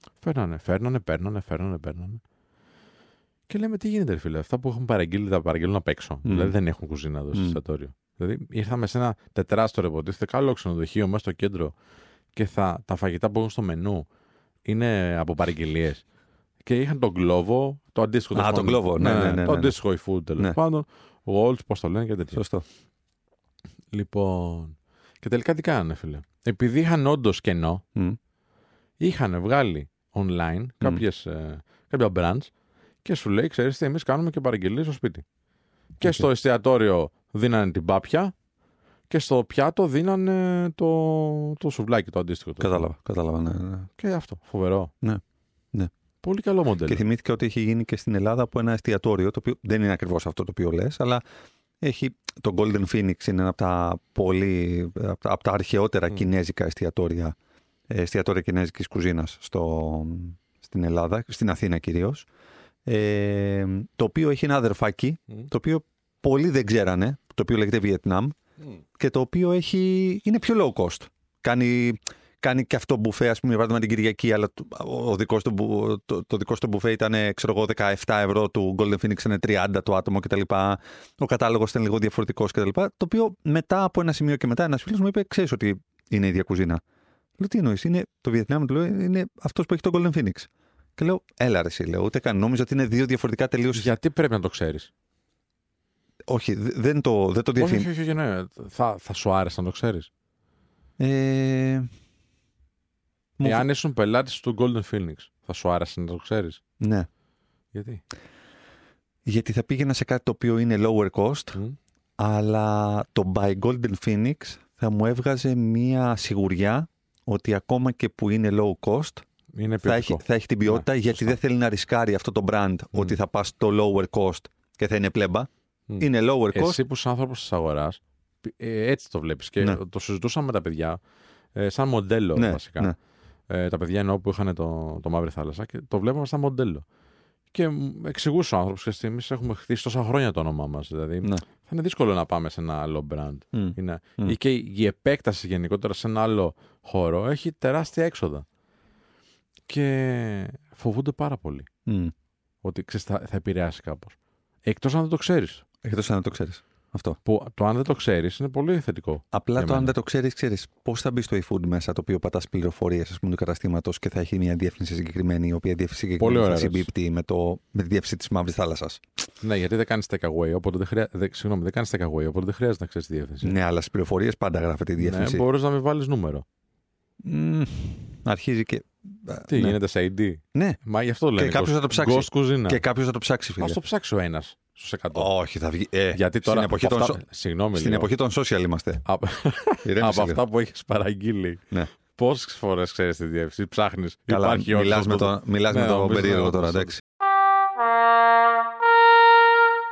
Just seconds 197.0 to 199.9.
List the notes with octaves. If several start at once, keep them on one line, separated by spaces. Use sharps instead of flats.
G4
A#3
A#4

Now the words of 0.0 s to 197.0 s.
Φέρνανε, φέρνανε, παίρνανε, φέρνανε, παίρνανε. Και λέμε τι γίνεται, ρε φίλε. Αυτά που έχουν παραγγείλει θα παραγγείλουν απ' έξω. Δηλαδή δεν έχουν κουζίνα εδώ στο Μμ. εστιατόριο. Δηλαδή ήρθαμε σε ένα τετράστορο υποτίθεται καλό ξενοδοχείο μέσα στο κέντρο και θα, τα φαγητά που έχουν στο μενού είναι από παραγγελίες. Και είχαν τον Glovo, το αντίστοιχο. Α, τέλος τον πάντων. Glovo, ναι, ναι, ναι, Το ναι. αντίστοιχο e-food τέλος Ναι. πάντων. Waltz, πώς το λένε και τέτοια. Σωστό. Λοιπόν. Και τελικά τι κάνανε, φίλε. Επειδή είχαν όντως κενό, Μμ. είχαν βγάλει online κάποιες, ε, κάποια brands και σου λέει, ξέρεις τι, εμείς κάνουμε και παραγγελίες στο σπίτι. Και στο εστιατόριο δίνανε την πάπια και στο πιάτο δίνανε το, το σουβλάκι το αντίστοιχο. το- Κατάλαβα, κατάλαβα, ναι, ναι. Και αυτό, φοβερό. Ναι, ναι. Πολύ καλό μοντέλο. Και θυμήθηκα ότι έχει γίνει και στην Ελλάδα από ένα εστιατόριο, το οποίο δεν είναι ακριβώς αυτό το οποίο λες, αλλά έχει. Το Golden Phoenix είναι ένα από τα πολύ. από τα, από τα αρχαιότερα Mm. κινέζικα εστιατόρια, ε, εστιατόρια κινέζικης κουζίνας στο, στην Ελλάδα, στην Αθήνα κυρίως. Ε, το οποίο έχει ένα αδερφάκι, Μμ. το οποίο πολλοί δεν ξέρανε, το οποίο λέγεται Βιετνάμ Μμ. και το οποίο έχει, είναι πιο low cost. Κάνει, κάνει και αυτό μπουφέ, ας πούμε, για παράδειγμα την Κυριακή, αλλά το, ο δικός του, μπου- το, το δικός του μπουφέ ήταν, ε, ξέρω εγώ, 17 ευρώ, του Golden Phoenix είναι 30 το άτομο κτλ. Ο κατάλογος ήταν λίγο διαφορετικός κτλ. Το οποίο μετά από ένα σημείο και μετά ένας φίλος μου είπε: Ξέρεις ότι είναι η ίδια κουζίνα. Λέω: Τι εννοείς, είναι το Βιετνάμ, του λέω, είναι αυτός που έχει το Golden Phoenix. Και λέω: Έλα, ρε, εσύ, λέω, ούτε καν. Νόμιζα ότι είναι δύο διαφορετικά τελείως. Γιατί πρέπει να το ξέρεις. Όχι, δε- δεν το, δεν το Όχι, διευθύνει. όχι, όχι, ναι. Θα, θα σου άρεσε να το ξέρεις. Ε, μου Εάν ήσουν πελάτης του Golden Phoenix, θα σου άρεσε να το ξέρεις; Ναι. Γιατί; Γιατί θα πήγαινα σε κάτι το οποίο είναι lower cost, Μμ. αλλά το By Golden Phoenix θα μου έβγαζε μία σιγουριά ότι ακόμα και που είναι low cost Είναι θα έχει, ποιοτικό. θα έχει την ποιότητα Ναι, γιατί σωστά. δεν θέλει να ρισκάρει αυτό το brand ότι θα πας στο lower cost και θα είναι πλέμπα. Μμ. Είναι lower cost. Εσύ που είσαι άνθρωπος της αγοράς, έτσι το βλέπεις. Και Ναι. το συζητούσαμε με τα παιδιά, ε, σαν μοντέλο Ναι, βασικά. ναι. Ε, τα παιδιά εννοώ που είχαν το, το Μαύρη Θάλασσα και το βλέπαμε σαν μοντέλο. Και μου εξηγούσε ο άνθρωπος και εμείς έχουμε χτίσει τόσα χρόνια το όνομά μας. Δηλαδή, Ναι. θα είναι δύσκολο να πάμε σε ένα άλλο brand. Μμ. Είναι, Μμ. Ή και η επέκταση γενικότερα σε ένα άλλο χώρο έχει τεράστια έξοδα. Και φοβούνται πάρα πολύ Μμ. ότι ξέρεις, θα, θα επηρεάσει κάπως. Εκτός αν δεν το ξέρεις. Εκτός αν δεν το ξέρεις. Αυτό. Που το αν δεν το ξέρεις είναι πολύ θετικό. Απλά για το αν μένα. δεν το ξέρεις, ξέρεις πώς θα μπει στο eFood μέσα, το οποίο πατάς πληροφορίες του καταστήματος και θα έχει μια διεύθυνση συγκεκριμένη, η οποία διεύθυνση Πολύ συγκεκριμένη θα ωραία ερώτηση. συμπίπτει με, το, με τη διεύθυνση της Μαύρης Θάλασσας. Ναι, γιατί δεν κάνεις take away, οπότε δεν, χρειά... δεν, συγγνώμη, δεν κάνεις take away, οπότε δεν χρειάζεται να ξέρεις τη διεύθυνση. Ναι, αλλά στις πληροφορίες πάντα γράφεται η Ναι, διεύθυνση. μπορείς να μην βάλεις νούμερο. Μμμ, αρχίζει και. Τι ναι. γίνεται σε ID. Ναι, Μα γι' αυτό λένε. κάποιος ghost- θα το ψάξει. Ghost κουζίνα. και κάποιος θα το ψάξει, φίλε. Α το ψάξει ο ένας στους 100. Όχι, θα βγει. Ε, Γιατί τώρα. Στην εποχή, από των, αυτά... σο- Συγγνώμη, στην λίγο. εποχή των social είμαστε. Από, Ηρέμησε από λίγο. αυτά που έχεις παραγγείλει, Ναι. πόσες φορές ξέρεις τη διεύθυνση, ψάχνεις. Καλά, υπάρχει μιλάς με τον, μιλάς Ναι, με τον νομίζω περίεργο ναι, τώρα, όντως, εντάξει.